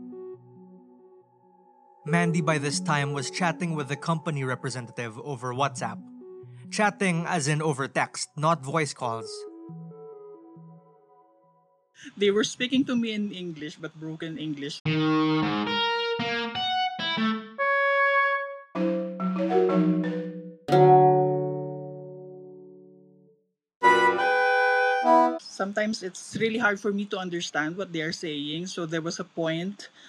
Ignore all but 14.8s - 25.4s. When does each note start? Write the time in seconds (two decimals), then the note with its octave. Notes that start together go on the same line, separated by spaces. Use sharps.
14.86 D#3
15.43 G#2
15.67 A#4
16.20 A#3
16.55 F#5
17.00 E4
17.18 A3
17.59 C#5
18.75 F#3 D4 E4 C5
19.20 F#3
19.36 E4 C#5
19.49 F#4 G4 A#4 E5 F#5
19.69 F3 F#3 D#4 C#5 E5
20.04 B4
20.68 D3 F#3
23.83 F#2 A#2 G3 B4 B5
24.18 G#4 B4 G5
25.04 B3 E4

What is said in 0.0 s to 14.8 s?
Mandy by this time was chatting with the company representative over WhatsApp. Chatting as in over text, not voice calls. They were speaking to me in English but broken English.